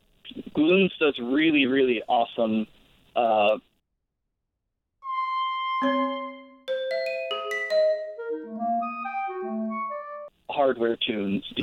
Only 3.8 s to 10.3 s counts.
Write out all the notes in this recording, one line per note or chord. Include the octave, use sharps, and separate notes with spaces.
C6
C4 C#5
C5
E5
D#7
G#4
B6
D#5
A#4
D#4
A3
A#3
D#6
G5
F#4
A3
C#6
D5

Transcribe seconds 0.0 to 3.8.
Gloons does really, really awesome uh,